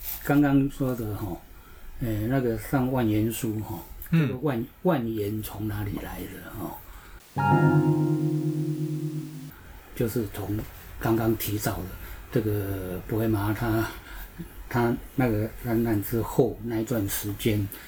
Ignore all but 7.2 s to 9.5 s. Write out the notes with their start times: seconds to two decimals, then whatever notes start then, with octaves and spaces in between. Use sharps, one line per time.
7.36 G2 C#3 G#5 A#5 F6
7.51 D3 D#3 C4 D#4 F4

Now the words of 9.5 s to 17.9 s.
就是从刚刚提到的这个博威妈他他那个灾难之后那一段时间。